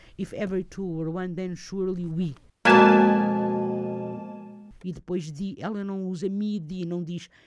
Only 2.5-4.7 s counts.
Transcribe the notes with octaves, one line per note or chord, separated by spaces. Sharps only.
F2 B2 G#3 A#3 F#4 B4 G#5 A5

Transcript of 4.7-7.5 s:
e depois de, ela não usa me di, não diz